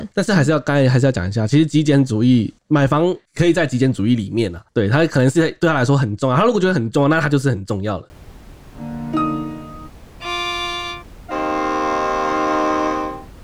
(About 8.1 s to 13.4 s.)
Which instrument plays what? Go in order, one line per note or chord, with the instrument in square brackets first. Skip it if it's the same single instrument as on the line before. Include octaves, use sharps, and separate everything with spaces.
[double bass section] D3 F3 A#3
[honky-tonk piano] D#4 D#6
[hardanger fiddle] F4 D6
[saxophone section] D#2 C4 D#4 F5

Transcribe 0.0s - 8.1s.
嗯、但是还是要刚才还是要讲一下，其实极简主义买房可以在极简主义里面啊，对他可能是对他来说很重要。他如果觉得很重要，那他就是很重要了。